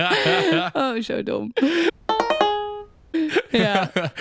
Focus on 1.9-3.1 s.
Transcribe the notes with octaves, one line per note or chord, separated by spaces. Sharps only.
A4
A#4
D#5
G#4